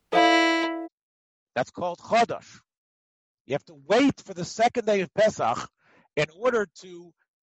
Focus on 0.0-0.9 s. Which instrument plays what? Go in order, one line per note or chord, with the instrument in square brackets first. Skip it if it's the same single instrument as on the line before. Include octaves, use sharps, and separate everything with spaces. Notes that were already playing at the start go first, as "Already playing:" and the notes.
[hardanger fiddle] E4 [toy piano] A4 D5 F5